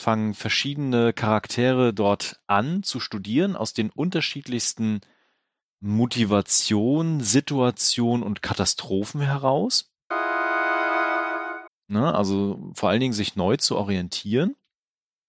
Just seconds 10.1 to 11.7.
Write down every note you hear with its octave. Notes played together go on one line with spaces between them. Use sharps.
E4 F4 G#4 D#5 F#5